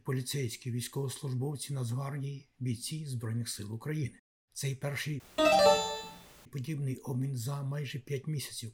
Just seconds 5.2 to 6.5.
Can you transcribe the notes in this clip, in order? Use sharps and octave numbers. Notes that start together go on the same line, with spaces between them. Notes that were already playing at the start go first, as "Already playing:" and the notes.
D#4
E5
G5
D5
A4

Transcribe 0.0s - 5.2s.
поліцейські, військовослужбовці Нацгвардії, бійці Збройних сил України. Цей перший